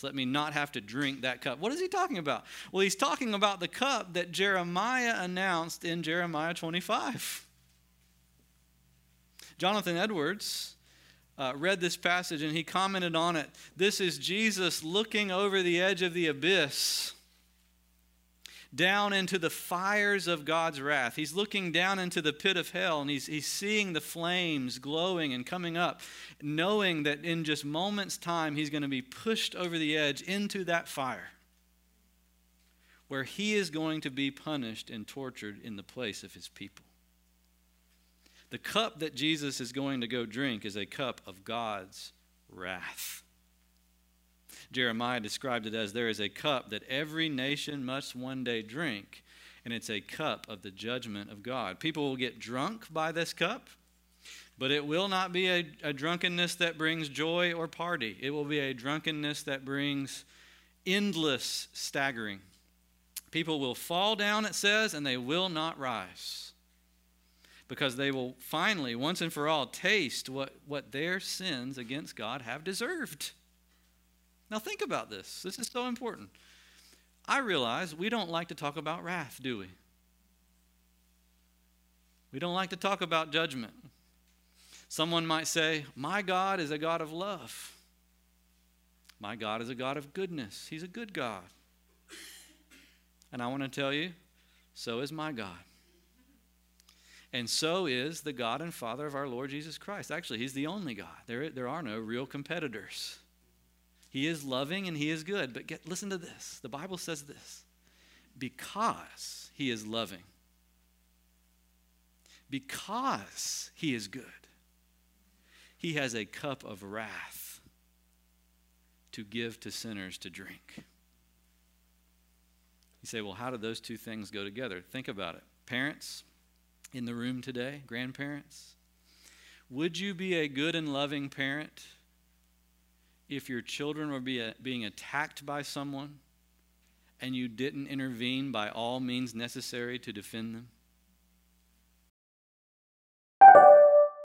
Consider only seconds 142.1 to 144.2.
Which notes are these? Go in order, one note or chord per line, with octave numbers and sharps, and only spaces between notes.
G5
F#5
D5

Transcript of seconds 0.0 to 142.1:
Let me not have to drink that cup. What is he talking about? Well, he's talking about the cup that Jeremiah announced in Jeremiah 25. Jonathan Edwards uh, read this passage and he commented on it. This is Jesus looking over the edge of the abyss down into the fires of God's wrath. He's looking down into the pit of hell and he's, he's seeing the flames glowing and coming up, knowing that in just moments' time he's going to be pushed over the edge into that fire where he is going to be punished and tortured in the place of his people. The cup that Jesus is going to go drink is a cup of God's wrath. Jeremiah described it as there is a cup that every nation must one day drink, and it's a cup of the judgment of God. People will get drunk by this cup, but it will not be a, a drunkenness that brings joy or party. It will be a drunkenness that brings endless staggering. People will fall down, it says, and they will not rise. Because they will finally, once and for all, taste what, what their sins against God have deserved. Now, think about this. This is so important. I realize we don't like to talk about wrath, do we? We don't like to talk about judgment. Someone might say, My God is a God of love. My God is a God of goodness. He's a good God. And I want to tell you, so is my God. And so is the God and Father of our Lord Jesus Christ. Actually, He's the only God. There, there are no real competitors. He is loving and He is good. But get, listen to this the Bible says this because He is loving, because He is good, He has a cup of wrath to give to sinners to drink. You say, well, how do those two things go together? Think about it. Parents in the room today, grandparents, would you be a good and loving parent if your children were be being attacked by someone and you didn't intervene by all means necessary to defend them?